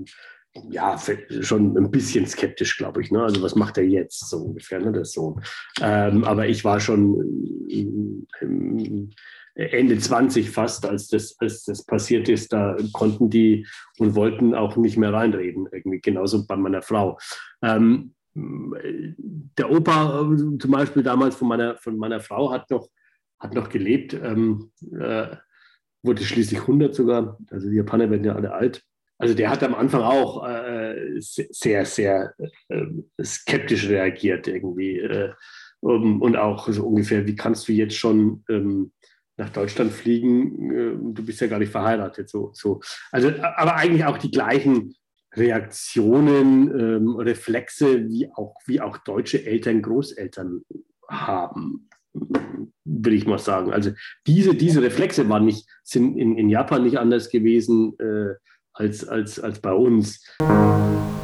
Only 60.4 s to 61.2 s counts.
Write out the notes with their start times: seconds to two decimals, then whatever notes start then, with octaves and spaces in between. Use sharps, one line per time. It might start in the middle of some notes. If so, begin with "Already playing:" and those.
Already playing: D#3
60.49 G#2